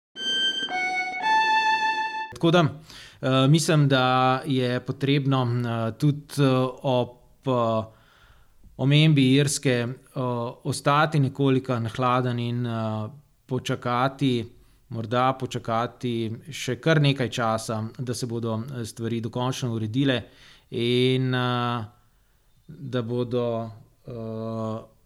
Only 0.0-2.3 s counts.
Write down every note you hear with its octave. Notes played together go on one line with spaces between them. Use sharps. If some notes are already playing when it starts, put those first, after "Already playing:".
G6
F#5
A5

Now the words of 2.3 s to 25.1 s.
Tako da uh, mislim, da je potrebno uh, tudi uh, ob uh, omembi Irske uh, ostati nekoliko nahladen in uh, počakati. Morda počakati še kar nekaj časa, da se bodo stvari dokončno uredile, in uh, da, bodo, uh,